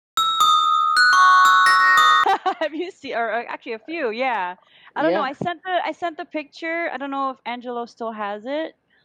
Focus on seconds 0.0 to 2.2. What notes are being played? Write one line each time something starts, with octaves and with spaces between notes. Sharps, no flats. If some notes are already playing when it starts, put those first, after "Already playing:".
E6
D#6
F#6
C#6
E6
A#6
D#6